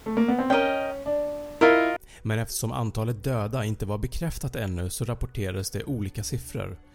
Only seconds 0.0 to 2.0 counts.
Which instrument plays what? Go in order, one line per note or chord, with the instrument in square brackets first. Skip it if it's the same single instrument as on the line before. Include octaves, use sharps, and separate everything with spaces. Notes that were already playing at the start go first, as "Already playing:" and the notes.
[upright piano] A3
A#3
B3
C4
[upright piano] C#4 [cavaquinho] A#4 D#5 G5
[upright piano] D4
[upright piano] E4 [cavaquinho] F4 A#4 D#5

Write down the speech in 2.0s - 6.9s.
Men eftersom antalet döda inte var bekräftat ännu så rapporterades det olika siffror.